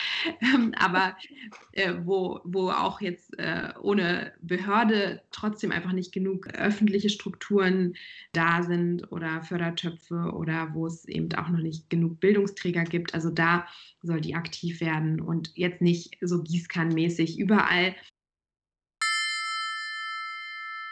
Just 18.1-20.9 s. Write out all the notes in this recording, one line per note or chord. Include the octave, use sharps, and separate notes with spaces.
E6 A6 C7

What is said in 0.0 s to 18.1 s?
ähm, aber äh, wo, wo auch jetzt äh, ohne Behörde trotzdem einfach nicht genug öffentliche Strukturen da sind oder Fördertöpfe oder wo es eben auch noch nicht genug Bildungsträger gibt. Also da soll die aktiv werden und jetzt nicht so gießkannenmäßig überall,